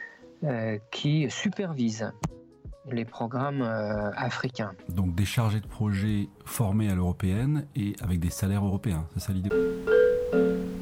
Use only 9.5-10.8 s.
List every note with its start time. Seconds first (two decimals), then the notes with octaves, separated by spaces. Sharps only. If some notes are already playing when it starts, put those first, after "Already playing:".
9.51 F#3 A3 C4 A4
9.87 A4
9.92 B4
10.32 F#3 A3 C4 A4